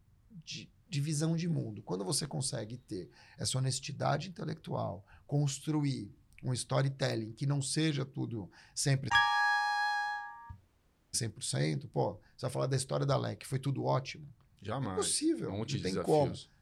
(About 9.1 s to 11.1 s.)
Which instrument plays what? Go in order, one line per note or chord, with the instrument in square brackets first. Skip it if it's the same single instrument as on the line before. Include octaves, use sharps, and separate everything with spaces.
[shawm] G#5 [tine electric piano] A#5 D6 G#6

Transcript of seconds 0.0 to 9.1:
de, de visão de mundo. Quando você consegue ter essa honestidade intelectual, construir um storytelling que não seja tudo sempre